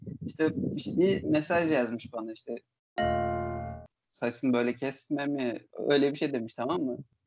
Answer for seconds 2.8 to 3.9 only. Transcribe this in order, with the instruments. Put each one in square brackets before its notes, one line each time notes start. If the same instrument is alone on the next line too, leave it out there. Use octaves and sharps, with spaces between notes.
[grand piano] D#1 A3 [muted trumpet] F4 [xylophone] D#5 [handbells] F5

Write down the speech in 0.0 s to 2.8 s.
İşte bir, şey- bir mesaj yazmış bana işte